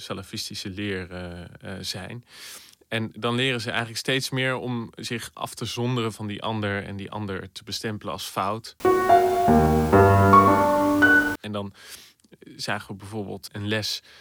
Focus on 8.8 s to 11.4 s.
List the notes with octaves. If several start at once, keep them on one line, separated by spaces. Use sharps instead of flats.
F#4
F5
D#2
G2
C#6
D4
F#6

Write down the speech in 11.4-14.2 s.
En dan zagen we bijvoorbeeld een les